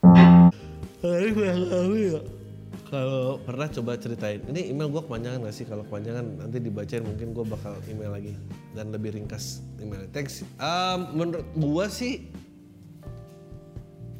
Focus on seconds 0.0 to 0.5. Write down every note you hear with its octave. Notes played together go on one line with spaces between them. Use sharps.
F2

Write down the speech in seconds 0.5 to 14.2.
Ini ya kalau pernah coba ceritain. Ini email gue kepanjangan gak sih? Kalau kepanjangan nanti dibacain mungkin gue bakal email lagi. Dan lebih ringkas emailnya. Thanks. Um, menurut gue sih